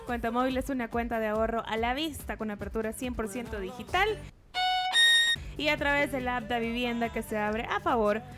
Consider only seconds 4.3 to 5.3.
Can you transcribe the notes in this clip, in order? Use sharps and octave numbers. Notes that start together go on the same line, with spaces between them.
F#5
A#6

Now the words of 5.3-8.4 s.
y a través de la app de Vivienda que se abre a favor